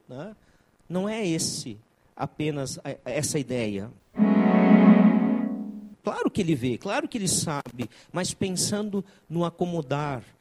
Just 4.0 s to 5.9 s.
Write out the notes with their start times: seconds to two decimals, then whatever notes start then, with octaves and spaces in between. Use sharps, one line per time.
4.17 F#3 G#3 A3 B3 C#4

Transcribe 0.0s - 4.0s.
Né? Não é esse apenas essa ideia.